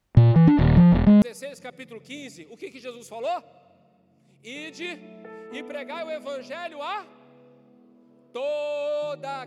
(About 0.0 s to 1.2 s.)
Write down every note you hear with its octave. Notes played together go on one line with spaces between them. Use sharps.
A#2
E3
D4
D#1
F3
E1
G#3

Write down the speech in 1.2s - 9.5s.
16, capítulo 15, o que, que Jesus falou? Ide e pregai o evangelho a toda